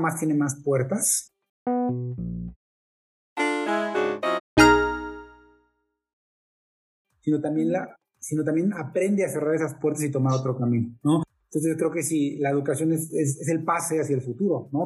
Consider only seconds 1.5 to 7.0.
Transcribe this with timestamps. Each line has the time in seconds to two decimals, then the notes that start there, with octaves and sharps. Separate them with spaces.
1.67 B3
1.89 B2
2.18 A#1
3.38 D4 F4 A4
3.67 G#3 E4
3.95 G#2 C#3 G#3 D4 F#4
4.23 F#3 C4 C#4 E4 F4 D#5
4.57 B1 D#4 G#4 A#5 F6